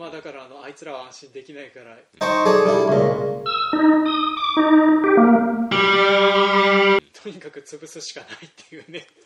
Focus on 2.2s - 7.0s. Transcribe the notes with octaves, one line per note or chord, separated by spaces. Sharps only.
D#4 C5 G5 A5 C#6
G#4 A4 D5 A5
G3 D4 E4
C#2 A#2
E6
D#4
D#6
D6
D#4
G4
A#3
G3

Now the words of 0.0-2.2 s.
まあだからあのあいつらは安心できないから、